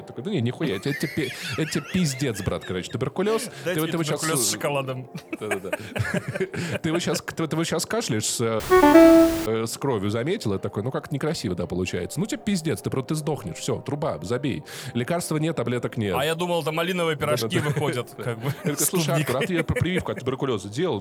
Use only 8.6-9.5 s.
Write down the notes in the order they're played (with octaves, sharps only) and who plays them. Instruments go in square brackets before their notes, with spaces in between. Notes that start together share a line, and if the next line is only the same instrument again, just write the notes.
[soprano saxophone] F#4
D4
E4